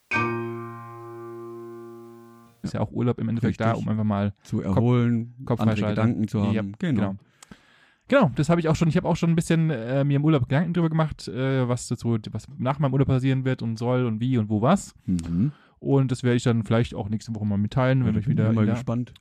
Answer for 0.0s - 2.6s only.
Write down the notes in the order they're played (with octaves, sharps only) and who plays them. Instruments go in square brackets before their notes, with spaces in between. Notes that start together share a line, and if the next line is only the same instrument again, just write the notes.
[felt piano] A#2 A#5 D6 G6 C#7 D#7